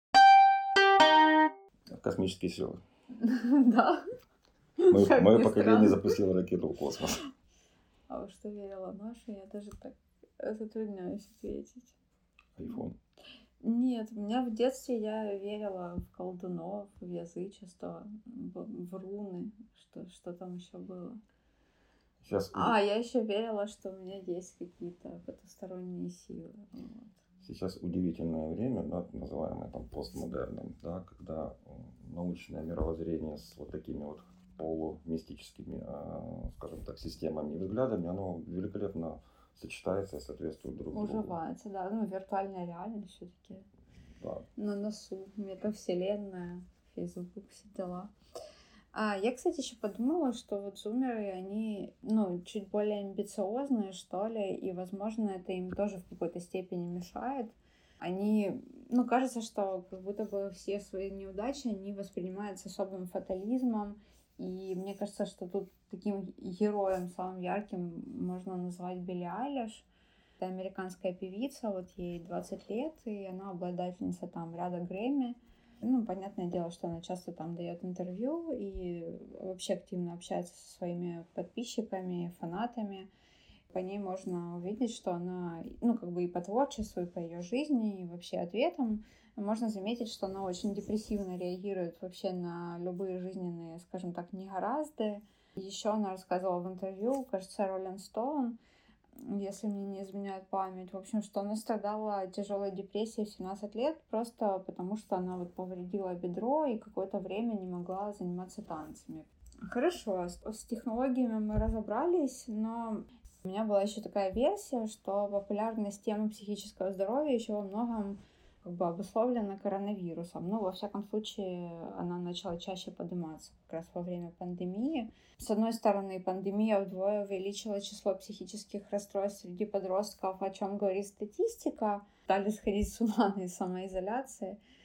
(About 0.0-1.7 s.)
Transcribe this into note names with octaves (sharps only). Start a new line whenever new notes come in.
G5
G4
D#4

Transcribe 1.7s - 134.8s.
В космические силы. Да. Мое поколение запустило ракету в космос. А во что верило наше, я даже так затрудняюсь ответить. Айфон. Нет, у меня в детстве я верила в колдунов, в язычество, в, в руны, что, что там еще было. Сейчас... А, я еще верила, что у меня есть какие-то потусторонние силы. Вот. Сейчас удивительное время, да, называемое там постмодерном, да, когда научное мировоззрение с вот такими вот полумистическими, а, скажем так, системами и взглядами, оно великолепно сочетается и соответствует друг другу. Уживается, да. Ну, виртуальная реальность все-таки. Да. На носу. Метавселенная, Facebook, все дела. А, я, кстати, еще подумала, что вот зумеры, они, ну, чуть более амбициозные, что ли, и, возможно, это им тоже в какой-то степени мешает. Они, ну, кажется, что как будто бы все свои неудачи они воспринимают с особым фатализмом, и мне кажется, что тут таким героем самым ярким можно назвать Билли Айлиш. Это американская певица, вот ей 20 лет, и она обладательница там ряда Грэмми. Ну, понятное дело, что она часто там дает интервью и вообще активно общается со своими подписчиками, фанатами. По ней можно увидеть, что она, ну, как бы и по творчеству, и по ее жизни, и вообще ответам можно заметить, что она очень депрессивно реагирует вообще на любые жизненные, скажем так, негоразды. Еще она рассказывала в интервью, кажется, Роллин Стоун, если мне не изменяет память, в общем, что она страдала тяжелой депрессией в 17 лет просто потому, что она вот повредила бедро и какое-то время не могла заниматься танцами. Хорошо, с технологиями мы разобрались, но у меня была еще такая версия, что популярность темы психического здоровья еще во многом как бы обусловлена коронавирусом. Ну, во всяком случае, она начала чаще подниматься как раз во время пандемии. С одной стороны, пандемия вдвое увеличила число психических расстройств среди подростков, о чем говорит статистика. Стали сходить с ума на самоизоляции.